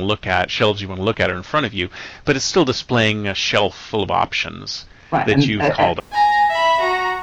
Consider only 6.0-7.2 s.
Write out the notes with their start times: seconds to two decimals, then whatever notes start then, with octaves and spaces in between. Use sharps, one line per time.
6.12 G#5 A#5
6.50 E5 B5
6.80 F#4 A#5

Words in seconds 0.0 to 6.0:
look at, shelves you want to look at are in front of you, but it's still displaying a shelf full of options Right, that and, you've uh, called